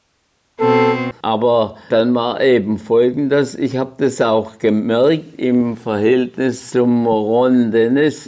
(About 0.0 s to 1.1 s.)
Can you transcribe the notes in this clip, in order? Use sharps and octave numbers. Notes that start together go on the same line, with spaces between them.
B2 C4 A4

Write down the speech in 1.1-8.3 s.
Aber dann war eben folgendes, ich habe das auch gemerkt im Verhältnis zum Ron Dennis